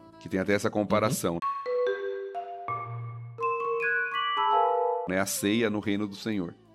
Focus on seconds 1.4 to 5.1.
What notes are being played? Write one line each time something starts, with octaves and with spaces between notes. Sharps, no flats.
C#6
B4
G4
F5
A#2
A#4 C6 E7
A#4 C#6
F#6 G#6 D7 D#7
C#6 D6 B6 F#7
G#4 A5 B5 E6
A#4 B4 F5 G#5 A5